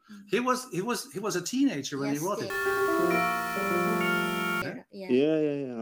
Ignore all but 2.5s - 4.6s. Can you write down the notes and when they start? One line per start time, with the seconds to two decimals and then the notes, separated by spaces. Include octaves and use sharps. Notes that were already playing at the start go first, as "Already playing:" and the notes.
Already playing: G4 C#6 F6 A6
2.65 G4
2.77 G4
2.88 E4
2.99 F3
3.10 A#3 C#6 E6 A#6 D7
3.56 G3
3.70 F3
3.86 A3
4.00 F6 C#7 F7